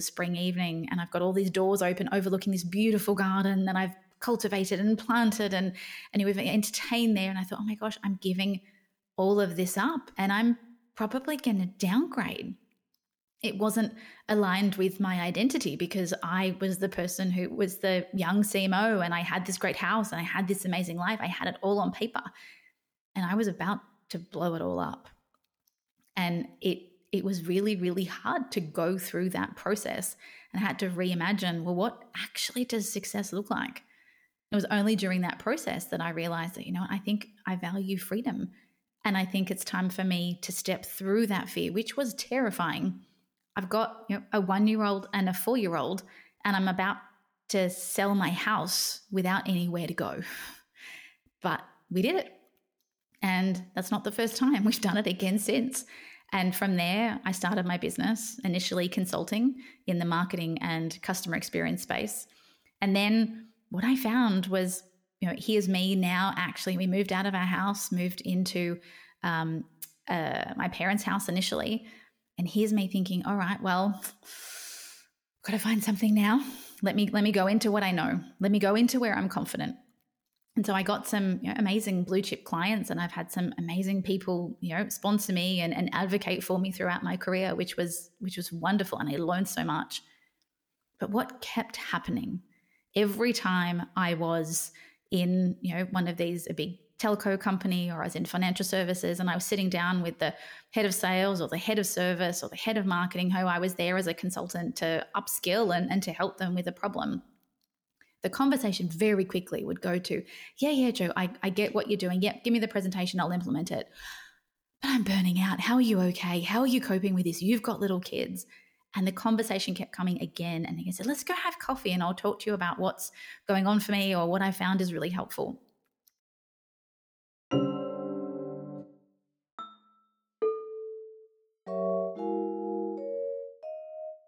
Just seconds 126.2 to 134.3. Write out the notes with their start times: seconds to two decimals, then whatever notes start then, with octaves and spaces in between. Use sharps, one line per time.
127.51 D3 G3 C#4 C5 E6 F7
129.59 E6
130.42 A4
131.66 F#3 G4 A#4 C#5 E5 C#6
132.15 G#3 E4 F#4 A#4 F5 G#5
132.98 A#4 C#5
133.63 D#5 F5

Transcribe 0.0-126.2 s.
spring evening, and I've got all these doors open overlooking this beautiful garden that I've cultivated and planted and and we've entertained there. And I thought, oh my gosh, I'm giving all of this up and I'm probably going to downgrade. It wasn't aligned with my identity because I was the person who was the young CMO and I had this great house and I had this amazing life. I had it all on paper. And I was about to blow it all up. And it it was really, really hard to go through that process and I had to reimagine well, what actually does success look like? It was only during that process that I realized that, you know, I think I value freedom. And I think it's time for me to step through that fear, which was terrifying. I've got you know, a one year old and a four year old, and I'm about to sell my house without anywhere to go. But we did it. And that's not the first time. We've done it again since. And from there, I started my business, initially consulting in the marketing and customer experience space. And then what I found was, you know, here's me now. Actually, we moved out of our house, moved into um, uh, my parents' house initially. And here's me thinking, all right, well, got to find something now. Let me let me go into what I know. Let me go into where I'm confident. And so I got some you know, amazing blue chip clients, and I've had some amazing people, you know, sponsor me and, and advocate for me throughout my career, which was which was wonderful, and I learned so much. But what kept happening every time I was in, you know, one of these a big telco company or I was in financial services and I was sitting down with the head of sales or the head of service or the head of marketing who I was there as a consultant to upskill and, and to help them with a problem the conversation very quickly would go to, yeah, yeah, Jo, I, I get what you're doing. Yep, give me the presentation, I'll implement it. But I'm burning out. How are you okay? How are you coping with this? You've got little kids. And the conversation kept coming again and he said, let's go have coffee and I'll talk to you about what's going on for me or what I found is really helpful.